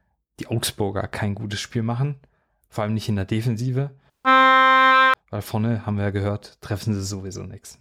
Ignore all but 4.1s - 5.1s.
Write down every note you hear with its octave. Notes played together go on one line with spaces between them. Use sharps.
C4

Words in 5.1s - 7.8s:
Weil vorne haben wir ja gehört, treffen sie sowieso nichts.